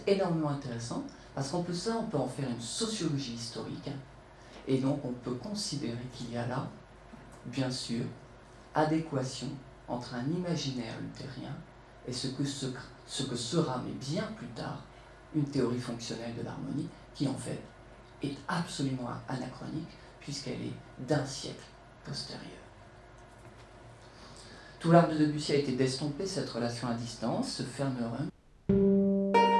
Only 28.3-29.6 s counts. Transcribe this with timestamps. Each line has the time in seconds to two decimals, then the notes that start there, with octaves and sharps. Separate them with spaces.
28.69 G3
29.34 A#4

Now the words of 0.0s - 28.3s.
énormément intéressant, parce qu'en plus ça, on peut en faire une sociologie historique, et donc on peut considérer qu'il y a là, bien sûr, adéquation entre un imaginaire luthérien et ce que, sera, mais bien plus tard, une théorie fonctionnelle de l'harmonie, qui en fait est absolument anachronique, puisqu'elle est d'un siècle postérieur. Tout l'art de Debussy a été d'estomper cette relation à distance, ce Ferneren